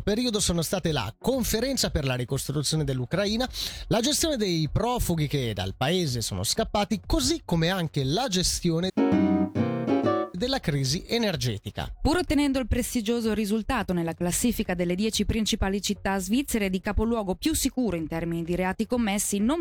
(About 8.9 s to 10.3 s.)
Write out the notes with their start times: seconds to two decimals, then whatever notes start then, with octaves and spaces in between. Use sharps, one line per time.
8.97 C#4 E4 F#4 A#4
9.12 F#2 G3 D#4 E4 F#5
9.55 C3 E3 G3 A#3 C4
9.87 C#4 E4 F4 G4 G#4
10.03 E4 F#4 C#5 D5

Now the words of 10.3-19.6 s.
della crisi energetica. Pur ottenendo il prestigioso risultato nella classifica delle dieci principali città svizzere di capoluogo più sicuro in termini di reati commessi, non